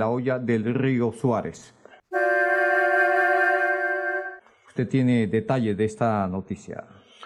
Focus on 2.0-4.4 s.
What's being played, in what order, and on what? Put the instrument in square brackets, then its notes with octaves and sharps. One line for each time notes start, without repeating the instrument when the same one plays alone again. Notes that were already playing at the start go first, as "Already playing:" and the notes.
[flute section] F4 F#4 D5 G6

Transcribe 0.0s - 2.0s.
la olla del río Suárez.